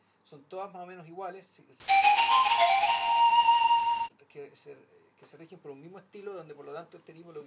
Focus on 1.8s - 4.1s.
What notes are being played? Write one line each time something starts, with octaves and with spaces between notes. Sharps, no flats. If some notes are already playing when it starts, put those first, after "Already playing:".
G5
G#5
A#5
C6
G#5
A#5
F5
G5
G#5
A#5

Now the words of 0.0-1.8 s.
son todas más o menos iguales,